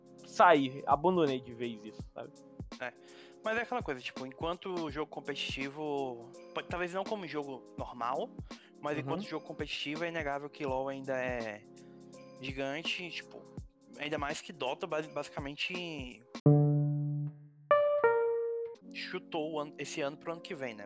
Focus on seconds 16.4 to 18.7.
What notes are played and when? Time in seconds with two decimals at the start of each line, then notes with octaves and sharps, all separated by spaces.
16.46 D3
17.71 D5
18.04 A#4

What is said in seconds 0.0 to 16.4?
saí, abandonei de vez isso, sabe? É. Mas é aquela coisa, tipo, enquanto jogo competitivo. Talvez não como jogo normal, mas uhum. enquanto jogo competitivo é inegável que LoL ainda é gigante, tipo. Ainda mais que Dota basicamente